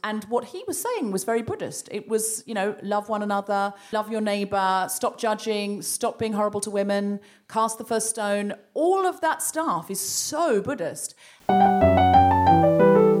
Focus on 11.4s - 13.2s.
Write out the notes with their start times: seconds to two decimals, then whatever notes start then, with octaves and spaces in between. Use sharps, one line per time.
11.49 G3 F#5
11.60 G5
11.65 F#5
11.81 F#2 E5
11.97 F#5
12.14 F#2 G5
12.31 A5
12.47 E3 G5
12.63 D5
12.79 G3 B4
12.95 A4